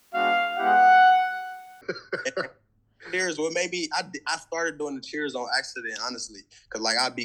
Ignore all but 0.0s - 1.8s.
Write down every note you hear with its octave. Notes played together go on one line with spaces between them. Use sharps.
G#3 B3 D4 F#4 F5
G#3 B3 E4 G4 F#5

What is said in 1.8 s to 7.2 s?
Cheers. Well, maybe I, I started doing the cheers on accident, honestly, because like I'd be